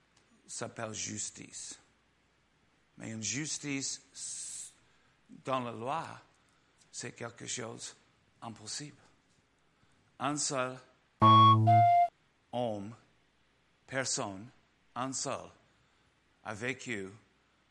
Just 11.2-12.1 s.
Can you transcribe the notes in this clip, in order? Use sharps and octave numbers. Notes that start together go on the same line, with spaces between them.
A2 C#6
F5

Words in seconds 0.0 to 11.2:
s'appelle justice. Mais une justice dans la loi, c'est quelque chose d'impossible. Un seul